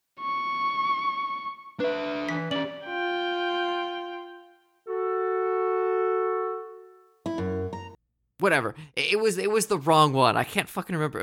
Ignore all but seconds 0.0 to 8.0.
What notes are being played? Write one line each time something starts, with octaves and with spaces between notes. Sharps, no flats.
C#6
D4 B4 E5
E3 B6
C#4 G4 D5 F#7
F4 G5
F#4 A4
E4
F#2
A#5